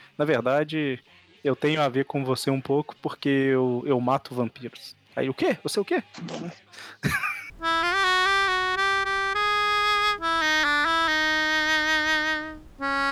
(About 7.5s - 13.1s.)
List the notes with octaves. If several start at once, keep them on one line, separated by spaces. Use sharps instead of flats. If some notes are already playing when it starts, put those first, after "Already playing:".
E4
F4
G4
F#4
G4
F#4
G4
G4
G#4
E4
D#4
D4
E4
D#4
C#4